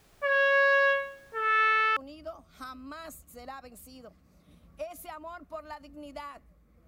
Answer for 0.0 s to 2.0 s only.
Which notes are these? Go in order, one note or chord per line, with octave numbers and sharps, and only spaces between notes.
C#5
A4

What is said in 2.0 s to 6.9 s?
unido jamás será vencido. Ese amor por la dignidad,